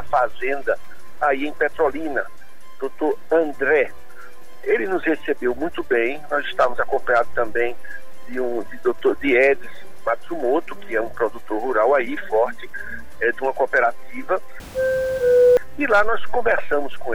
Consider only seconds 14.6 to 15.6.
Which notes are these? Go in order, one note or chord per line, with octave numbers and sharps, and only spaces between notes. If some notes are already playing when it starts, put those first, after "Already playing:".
C5
B4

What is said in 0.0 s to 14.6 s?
Fazenda aí em Petrolina, doutor André ele nos recebeu muito bem, nós estávamos acompanhados também de um de doutor de Edson Matsumoto, que é um produtor rural aí forte, é, de uma cooperativa,